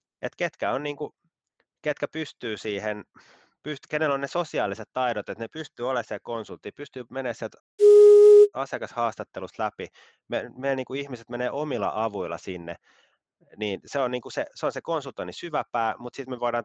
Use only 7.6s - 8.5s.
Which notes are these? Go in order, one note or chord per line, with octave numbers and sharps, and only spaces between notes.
G#4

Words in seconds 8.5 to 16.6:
asiakashaastattelusta läpi, me, me niin kuin ihmiset menee omilla avuilla sinne, niin se on, niin kuin se, se, on se konsultoinnin syväpää, mutta sitten me voidaan